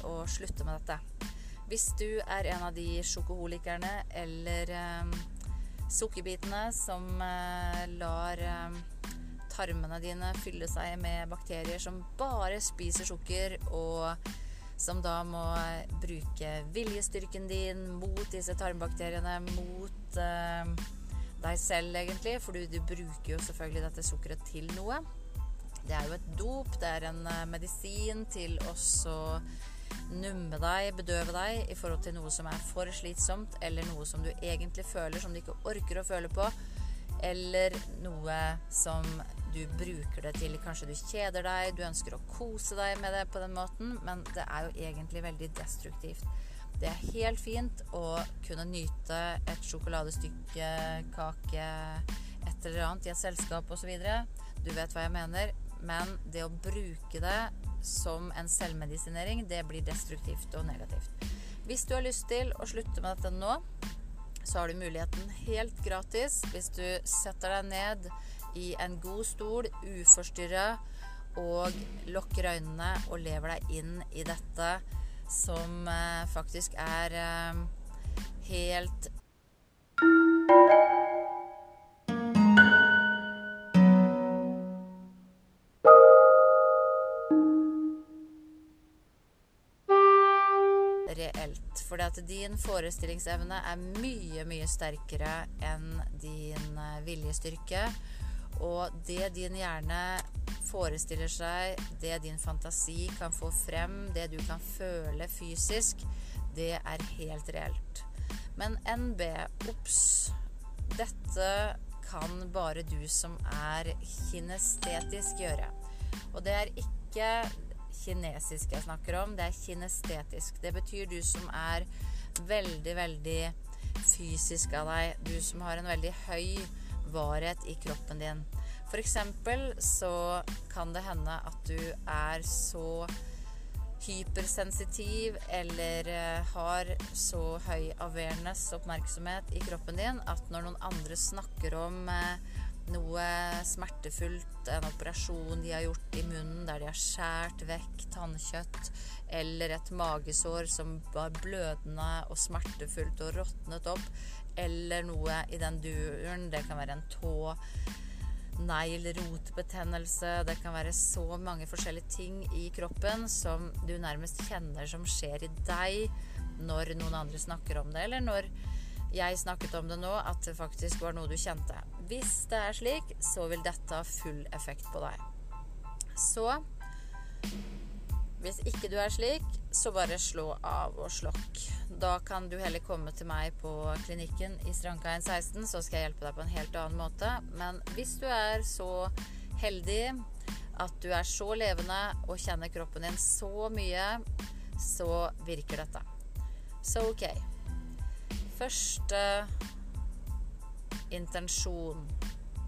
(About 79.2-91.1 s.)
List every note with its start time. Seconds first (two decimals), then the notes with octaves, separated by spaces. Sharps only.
79.98 E4 F6
80.49 F4 D5 G5 B5
80.68 D#5 G5 G#5
82.08 A#3
82.35 G#3 A#5
82.57 F#6
83.74 F#3 B3
85.85 A#4 C5 D#5 G#5 D#6 F6
87.31 D#4
89.89 G4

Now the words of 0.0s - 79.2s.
å slutte med dette. Hvis du er en av de sjokoholikerne eller sukkerbitene som lar tarmene dine fylle seg med bakterier som bare spiser sukker, og som da må bruke viljestyrken din mot disse tarmbakteriene, mot eh, deg selv, egentlig. For du, du, bruker jo selvfølgelig dette sukkeret til noe. Det er jo et dop, det er en uh, medisin til også numme deg, bedøve deg i forhold til noe som er for slitsomt, eller noe som du egentlig føler som du ikke orker å føle på, eller noe som du bruker det til Kanskje du kjeder deg, du ønsker å kose deg med det på den måten, men det er jo egentlig veldig destruktivt. Det er helt fint å kunne nyte et sjokoladestykke, kake, et eller annet i et selskap osv. Du vet hva jeg mener. Men det å bruke det som en selvmedisinering, det blir destruktivt og negativt. Hvis du har lyst til å slutte med dette nå, så har du muligheten helt gratis hvis du setter deg ned i en god stol, uforstyrra, og lukker øynene og lever deg inn i dette som eh, faktisk er eh, helt